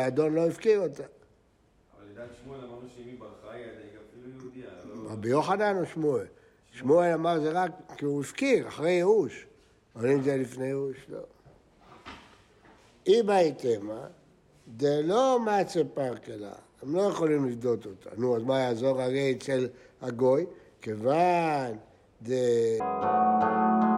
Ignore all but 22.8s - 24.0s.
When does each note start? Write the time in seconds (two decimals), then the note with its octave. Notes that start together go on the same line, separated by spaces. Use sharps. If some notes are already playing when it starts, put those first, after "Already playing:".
Already playing: F#2 E3 G#3 G#4
23.01 G#2 F#3 A3
23.40 A2 F#3 A3 G#4
23.81 G#3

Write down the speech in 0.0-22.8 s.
האדון לא הפקיר אותה. אבל לדעת שמואל אמרנו שאם היא ברחה היא אפילו יהודייה, לא? רבי יוחנן או שמואל? שמואל אמר זה רק כי הוא הפקיר, אחרי ייאוש. אם זה לפני ייאוש, לא. אם הייתמה, דלא מצה פרקלה, הם לא יכולים לפדות אותה. נו, אז מה יעזור הרי אצל הגוי? כיוון